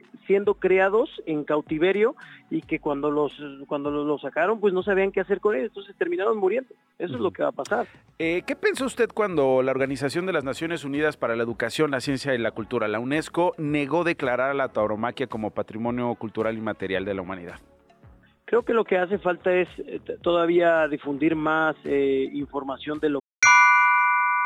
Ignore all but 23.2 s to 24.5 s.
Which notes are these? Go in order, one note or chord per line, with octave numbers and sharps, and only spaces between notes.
B5 D6 F#6 C7 D7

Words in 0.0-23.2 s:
siendo creados en cautiverio y que cuando los cuando los, sacaron pues no sabían qué hacer con ellos, entonces terminaron muriendo. Eso es lo que va a pasar. Eh, ¿Qué pensó usted cuando la Organización de las Naciones Unidas para la Educación, la Ciencia y la Cultura, la UNESCO, negó declarar a la tauromaquia como patrimonio cultural y material de la humanidad? Creo que lo que hace falta es eh, todavía difundir más eh, información de lo